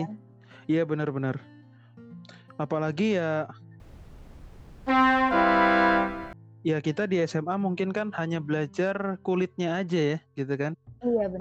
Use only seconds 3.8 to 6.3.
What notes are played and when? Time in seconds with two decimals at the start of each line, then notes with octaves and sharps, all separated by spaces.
4.89 C4
5.32 G3 C4 E4 B4 F5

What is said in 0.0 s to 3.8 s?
kalian? iya benar-benar. Apalagi ya